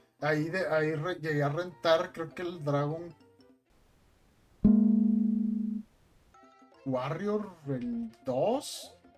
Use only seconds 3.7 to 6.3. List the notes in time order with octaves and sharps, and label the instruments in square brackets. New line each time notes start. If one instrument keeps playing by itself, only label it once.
[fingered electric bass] G#3 A#3